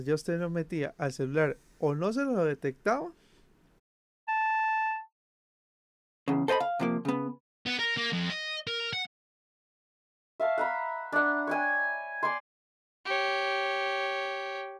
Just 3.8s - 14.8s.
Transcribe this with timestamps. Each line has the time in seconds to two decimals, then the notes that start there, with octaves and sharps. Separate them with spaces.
4.28 A5
6.28 E2 C#3
6.48 A4 C5 D#5 G#5 B5
6.60 F5
6.79 C3 F3 A#3
7.05 C#3 B3
7.66 B3
7.79 A#4
7.98 A#3
8.13 F2
8.30 D#5
8.67 A#4
8.93 F#5
10.40 E5 F5 A5 C#6
10.58 F#5 A#5 B5
11.12 D4 F#5
11.47 C#5 G5 G#5
12.23 D5 G#5 C6
13.06 G4 C#5